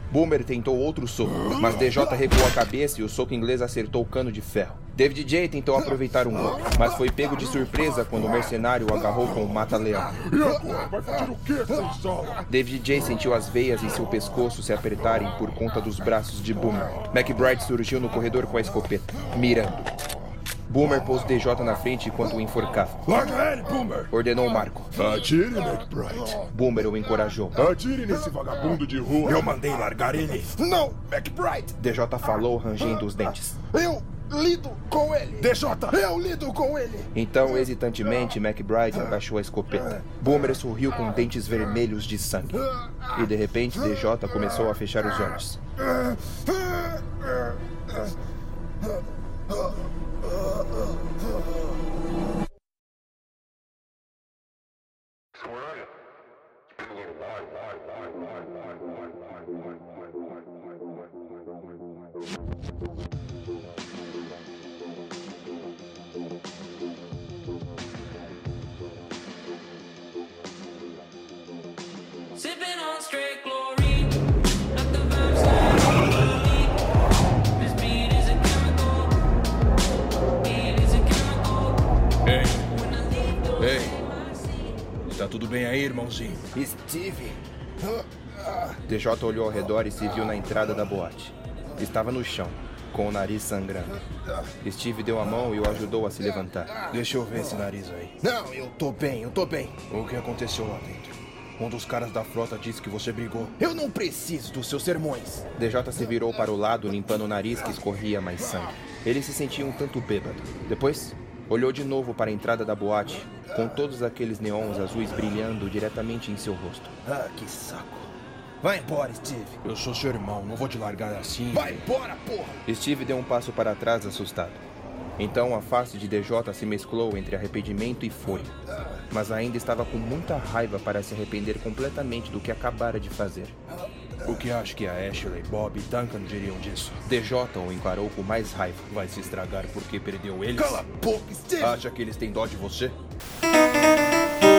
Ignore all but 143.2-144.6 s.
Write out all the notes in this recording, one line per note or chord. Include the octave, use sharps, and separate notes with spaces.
E4
B3 D#4
D4
D#4
D4
E4
G3 D#4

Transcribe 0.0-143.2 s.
Boomer tentou outro soco, mas DJ recuou a cabeça e o soco inglês acertou o cano de ferro. David J tentou aproveitar um golpe, mas foi pego de surpresa quando o mercenário o agarrou com o mata-leão. E agora? Vai fazer o quê, senzala? David J sentiu as veias em seu pescoço se apertarem por conta dos braços de Boomer. McBride surgiu no corredor com a escopeta, mirando. Boomer pôs DJ na frente enquanto o enforcava. Larga ele, Boomer! Ordenou Marco. Atire, McBride. Boomer o encorajou. Atire nesse vagabundo de rua. Eu mandei largar ele. Não, McBride! DJ falou, rangendo os dentes. Eu lido com ele! DJ! Eu lido com ele! Então, hesitantemente, McBride abaixou a escopeta. Boomer sorriu com dentes vermelhos de sangue. E de repente, DJ começou a fechar os olhos. DJ olhou ao redor e se viu na entrada da boate. Estava no chão, com o nariz sangrando. Steve deu a mão e o ajudou a se levantar. Deixa eu ver esse nariz aí. Não, eu tô bem, eu tô bem. O que aconteceu lá dentro? Um dos caras da frota disse que você brigou. Eu não preciso dos seus sermões. DJ se virou para o lado, limpando o nariz que escorria mais sangue. Ele se sentia um tanto bêbado. Depois, olhou de novo para a entrada da boate, com todos aqueles neons azuis brilhando diretamente em seu rosto. Ah, que saco. Vai embora, Steve. Eu sou seu irmão, não vou te largar assim. Vai embora, porra! Steve deu um passo para trás, assustado. Então a face de DJ se mesclou entre arrependimento e fúria, mas ainda estava com muita raiva para se arrepender completamente do que acabara de fazer. O que acha que a Ashley, Bob e Duncan diriam disso? DJ o encarou com mais raiva. Vai se estragar porque perdeu eles? Cala a boca, Steve! Acha que eles têm dó de você?